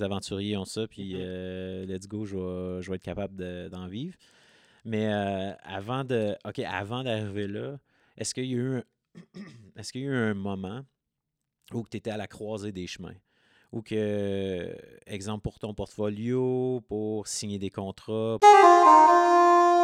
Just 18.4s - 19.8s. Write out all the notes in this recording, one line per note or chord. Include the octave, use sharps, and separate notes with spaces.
G#4
G4
F4
D#4
F4